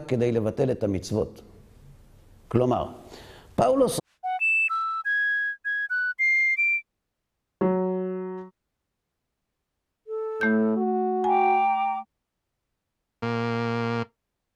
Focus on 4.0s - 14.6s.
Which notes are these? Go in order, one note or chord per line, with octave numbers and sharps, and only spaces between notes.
F#5
E7
E6
G#6
G#6
F#6
C7
D7
F#3
A4
A2 A3 G6
F#4
G5 G#5 A#5 D6
A#2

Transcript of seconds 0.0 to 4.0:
כדי לבטל את המצוות. כלומר, פאולוס